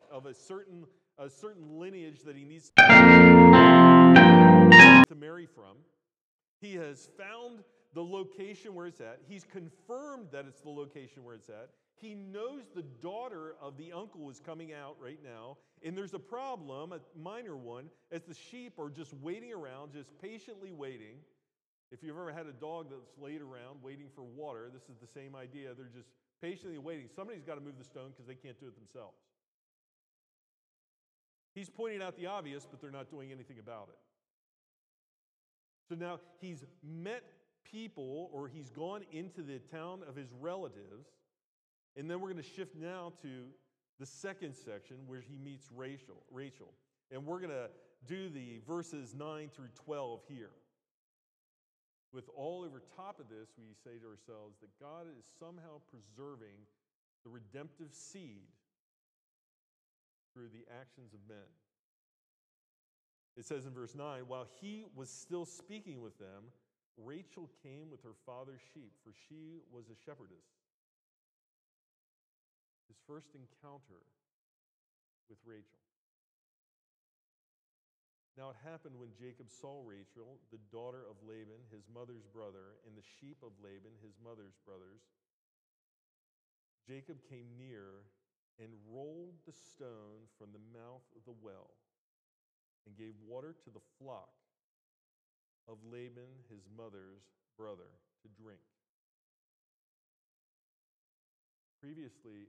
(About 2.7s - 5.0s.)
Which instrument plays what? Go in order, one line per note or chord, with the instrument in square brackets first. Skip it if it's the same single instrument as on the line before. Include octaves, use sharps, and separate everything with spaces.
[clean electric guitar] G5
F2 D#3 A#3 F5
C3 F3 C4
G2 F3 A#3 G5
A#5
C3 G3 C4 G#5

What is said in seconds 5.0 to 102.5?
to marry from. He has found the location where it's at. He's confirmed that it's the location where it's at. He knows the daughter of the uncle is coming out right now, and there's a problem, a minor one, as the sheep are just waiting around, just patiently waiting. If you've ever had a dog that's laid around waiting for water, this is the same idea. They're just patiently waiting. Somebody's got to move the stone because they can't do it themselves. He's pointing out the obvious, but they're not doing anything about it. So now he's met people, or he's gone into the town of his relatives and then we're going to shift now to the second section where he meets Rachel. Rachel. And we're going to do the verses 9 through 12 here. With all over top of this, we say to ourselves that God is somehow preserving the redemptive seed through the actions of men. It says in verse 9, while he was still speaking with them, Rachel came with her father's sheep, for she was a shepherdess his first encounter with Rachel. Now it happened when Jacob saw Rachel, the daughter of Laban, his mother's brother, and the sheep of Laban, his mother's brothers. Jacob came near and rolled the stone from the mouth of the well and gave water to the flock of Laban, his mother's brother, to drink. Previously,